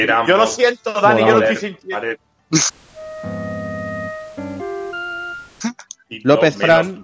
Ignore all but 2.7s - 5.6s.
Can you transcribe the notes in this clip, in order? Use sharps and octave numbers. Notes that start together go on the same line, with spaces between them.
D#5
F2 G#2 B3
G2 C#4 D4
F4 G4
F6